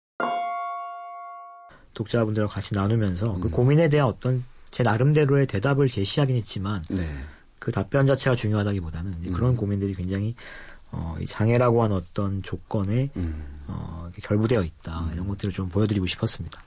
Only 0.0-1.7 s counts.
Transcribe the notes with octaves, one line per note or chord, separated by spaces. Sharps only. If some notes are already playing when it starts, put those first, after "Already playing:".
F5 C#6